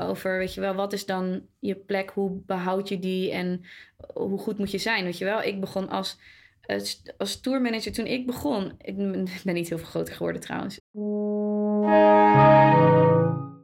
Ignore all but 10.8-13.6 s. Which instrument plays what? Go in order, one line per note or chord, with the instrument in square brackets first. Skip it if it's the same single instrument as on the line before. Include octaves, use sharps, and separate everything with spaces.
[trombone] G#3
[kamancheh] D#4 [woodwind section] D#5 G#5
[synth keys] C#3 D#6
[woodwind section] A2 E3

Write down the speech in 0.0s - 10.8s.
Over, weet je wel, wat is dan je plek? Hoe behoud je die? En hoe goed moet je zijn, weet je wel? Ik begon als, als, tourmanager toen ik begon. Ik ben niet heel veel groter geworden trouwens.